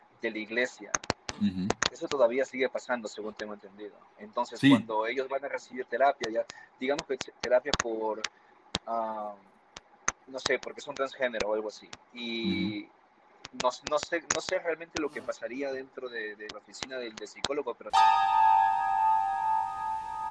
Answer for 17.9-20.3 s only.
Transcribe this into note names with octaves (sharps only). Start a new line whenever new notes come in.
G5 A5 A#5 D#6 G#6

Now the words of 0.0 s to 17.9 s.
de la iglesia. Eso todavía sigue pasando, según tengo entendido. Entonces, cuando ellos van a recibir terapia, ya, digamos que terapia por, ah, no sé, porque son transgénero o algo así, y no, sé, no sé realmente lo que pasaría dentro de, la oficina del, psicólogo, pero